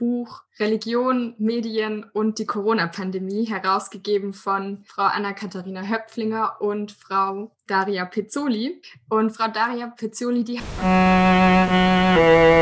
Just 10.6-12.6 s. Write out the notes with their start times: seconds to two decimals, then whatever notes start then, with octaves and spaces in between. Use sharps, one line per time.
10.81 F#3
11.70 F#3
12.15 E3